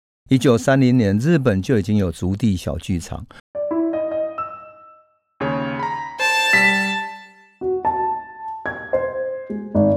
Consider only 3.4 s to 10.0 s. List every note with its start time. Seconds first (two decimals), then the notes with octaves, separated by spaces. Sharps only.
3.55 D5
3.71 E4
3.93 D#5
4.11 D#5
4.38 E6
5.40 D#2 C#3 C#5
5.79 A#5 B5
6.20 C5 A5
6.53 G3 B6
7.61 F#4
7.85 A5
8.66 G#6
8.93 C5
9.50 G#3
9.75 G#1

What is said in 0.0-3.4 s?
一九三零年，日本就已经有足地小剧场，